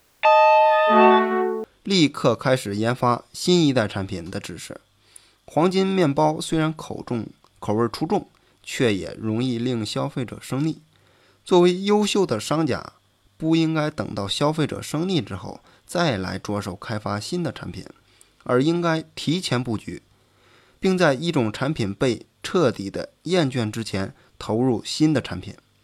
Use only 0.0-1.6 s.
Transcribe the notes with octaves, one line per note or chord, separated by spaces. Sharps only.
D#5 A5
A3 F#4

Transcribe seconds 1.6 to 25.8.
立刻开始研发新一代产品的指示。黄金面包虽然口重、口味出众，却也容易令消费者生腻。作为优秀的商家，不应该等到消费者生腻之后再来着手开发新的产品。而应该提前布局，并在一种产品被彻底的厌倦之前投入新的产品。